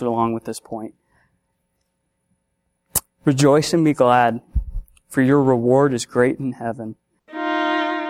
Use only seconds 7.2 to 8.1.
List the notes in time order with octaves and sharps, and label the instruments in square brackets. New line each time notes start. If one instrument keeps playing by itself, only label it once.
[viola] D#4 F4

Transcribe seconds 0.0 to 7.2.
along with this point. Rejoice and be glad, for your reward is great in heaven,